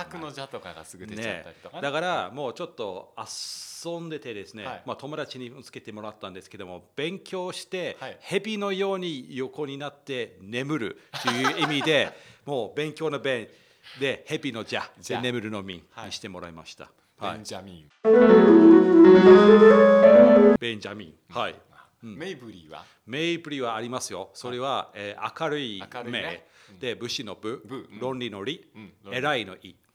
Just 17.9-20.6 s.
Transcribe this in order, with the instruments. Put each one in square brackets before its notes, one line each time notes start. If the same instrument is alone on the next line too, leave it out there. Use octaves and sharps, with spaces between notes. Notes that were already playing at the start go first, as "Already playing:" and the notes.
[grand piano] A3 [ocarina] A4
[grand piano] B3 [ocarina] B4
[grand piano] A3
[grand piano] F#3 [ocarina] A4
[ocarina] G#4
E4
E4
F#4
F#4
E4
[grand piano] F#3 [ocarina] F#4
[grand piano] F#3
[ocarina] F#4
[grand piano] G#3
[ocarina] G#4
A4
A4
C#5
[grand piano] A3 [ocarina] D5
[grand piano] B3
A3
[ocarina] G#4